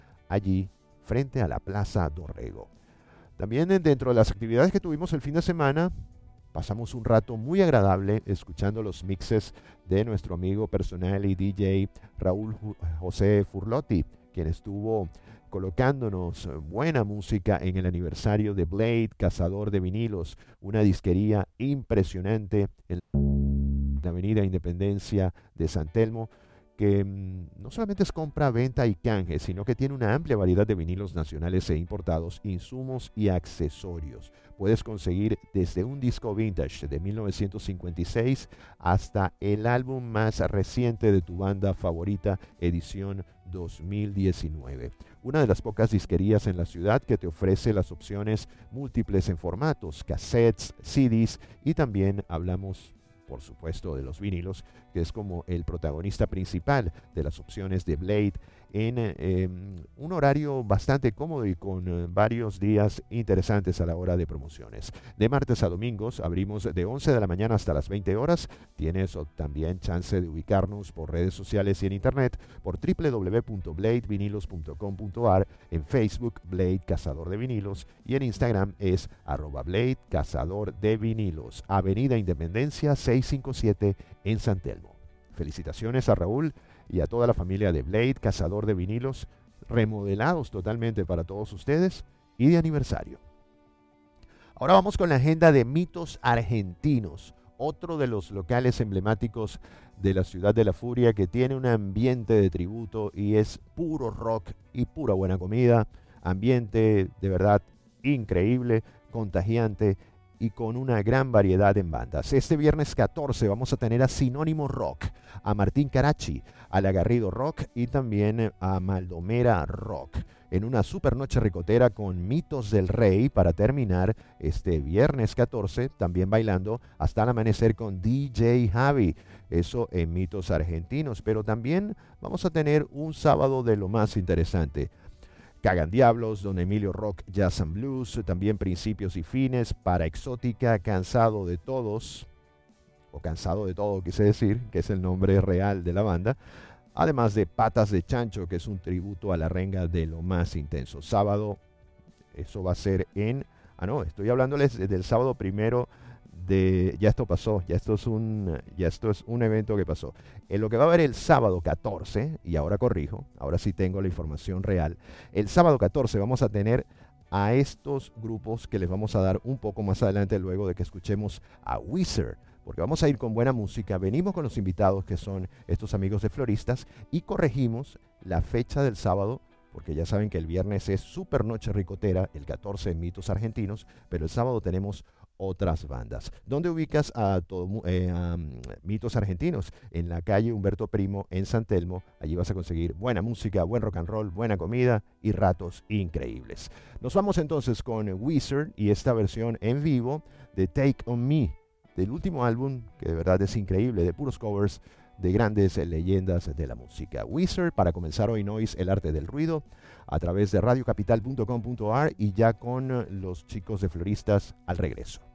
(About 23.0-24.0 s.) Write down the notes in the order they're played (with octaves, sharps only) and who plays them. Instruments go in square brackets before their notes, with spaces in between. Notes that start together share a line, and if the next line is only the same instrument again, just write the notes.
[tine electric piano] C#2